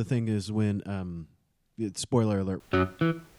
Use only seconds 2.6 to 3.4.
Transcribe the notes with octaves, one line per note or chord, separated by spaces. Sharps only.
F#2 F#3
E3